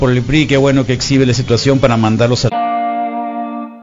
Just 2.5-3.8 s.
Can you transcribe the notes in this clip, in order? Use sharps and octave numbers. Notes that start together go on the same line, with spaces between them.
A#3 D4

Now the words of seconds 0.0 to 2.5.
por el PRI, qué bueno que exhibe la situación para mandarlos a